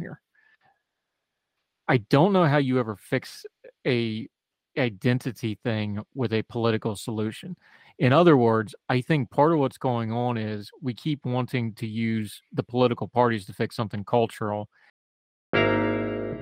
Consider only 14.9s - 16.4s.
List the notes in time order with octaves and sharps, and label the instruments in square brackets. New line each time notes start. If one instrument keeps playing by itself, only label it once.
[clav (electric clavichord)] G#1 A#3 E4 F5 A#5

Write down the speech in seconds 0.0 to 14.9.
here. I don't know how you ever fix a identity thing with a political solution. In other words, I think part of what's going on is we keep wanting to use the political parties to fix something cultural,